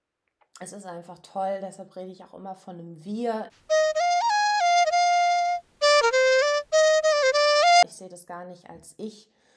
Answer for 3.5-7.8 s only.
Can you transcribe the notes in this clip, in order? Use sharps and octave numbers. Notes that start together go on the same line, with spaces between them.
D#5
D#5
F5
A#5
G#5
F5
D#5
F5
D5
A#4
C5
D5
D#5
D#5
D5
C5
D5
F5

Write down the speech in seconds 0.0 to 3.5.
es ist einfach toll, deshalb rede ich auch immer von einem Wir.